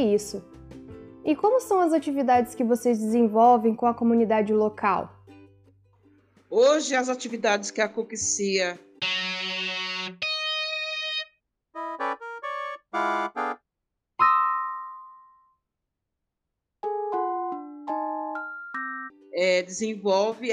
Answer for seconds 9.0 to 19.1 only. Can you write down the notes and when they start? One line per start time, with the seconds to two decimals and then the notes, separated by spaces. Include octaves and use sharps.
9.02 F#3
10.23 D#5
11.75 E4 D#5
12.00 C#4 A4 B4 C#5 D5 G5
12.21 A#4
12.43 C#5 D5 C#6
12.94 G#3 E4 F4 F5 F#5 D6
13.36 B3 D4 G#4 A4 F5 G5
14.19 C6 D#6 E6 A#6
16.83 G#4 A4 G#5
17.12 F4 F#5 C6
17.52 D4
17.87 D#4 D#5 G#5 A5 C6
18.35 F6
18.74 C4 D6 E6 G6 A#6